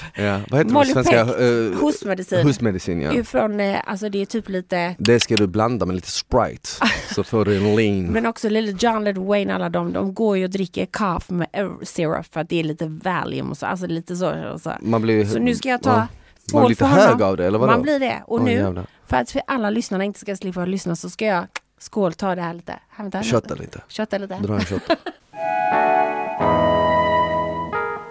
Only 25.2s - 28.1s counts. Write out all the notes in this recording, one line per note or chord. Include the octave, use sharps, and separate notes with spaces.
E5 F#5 G#5
A3 D4 F#4 E5
E2 G#2 D#4 D#5 B5
G#4 A#4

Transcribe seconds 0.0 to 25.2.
Ja, vad heter det Molly svenska? Peck, Eh, hostmedicin. Hostmedicin ja. Ifrån, eh, alltså det är typ lite Det ska du blanda med lite Sprite så får du en lean. Men också Lil John, Lil Wayne, alla de, de går ju och dricker cough med syrup för att det är lite Valium och så, alltså lite så. Så. Man blir, så nu ska jag ta ja, skål man blir lite hög av det eller vadå? Man blir det. Och Oj, nu, jävlar. för att för alla lyssnarna inte ska slippa lyssna så ska jag skål, ta det här lite. Shotta lite. Shotta lite. Dra en shot.